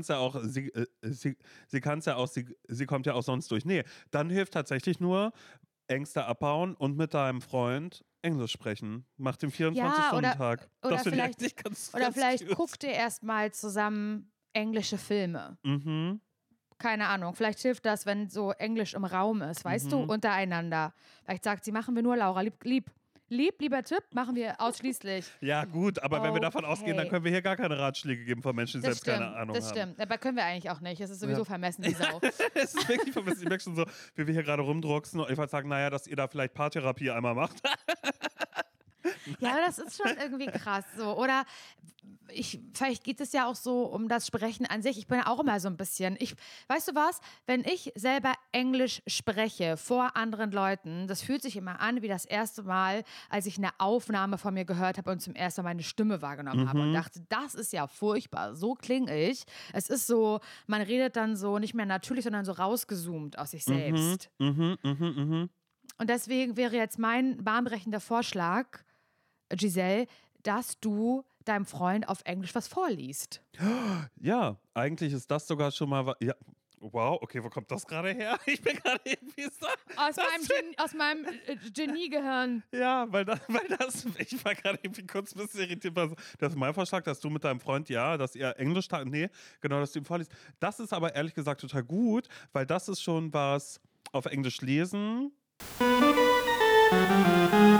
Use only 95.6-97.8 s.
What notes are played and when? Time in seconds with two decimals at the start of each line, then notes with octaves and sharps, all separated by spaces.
95.80 B3
96.01 D4
96.17 B4
96.47 A#5
96.60 A4
96.92 F#3
97.10 G3
97.25 F3
97.53 G#3